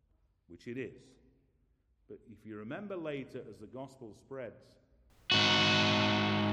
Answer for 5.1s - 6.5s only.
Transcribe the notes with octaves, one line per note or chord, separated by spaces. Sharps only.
G#2 F#4